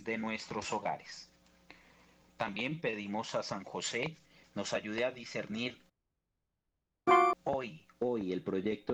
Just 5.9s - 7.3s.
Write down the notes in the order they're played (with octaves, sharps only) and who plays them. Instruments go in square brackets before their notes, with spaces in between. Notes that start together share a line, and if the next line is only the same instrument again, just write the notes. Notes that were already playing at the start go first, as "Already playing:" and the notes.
[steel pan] F4 F#4 C6 [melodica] D6